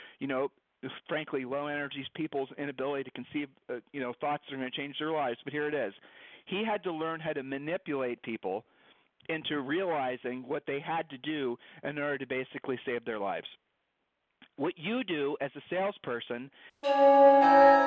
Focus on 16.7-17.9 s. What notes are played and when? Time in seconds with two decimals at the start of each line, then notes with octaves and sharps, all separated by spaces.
16.84 C#4 D4 C#5
17.41 E4 C5 C#5 G5 G#5 A#5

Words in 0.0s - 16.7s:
you know, frankly, low energy people's inability to conceive, uh, you know, thoughts that are going to change their lives. But here it is. He had to learn how to manipulate people into realizing what they had to do in order to basically save their lives. What you do as a salesperson,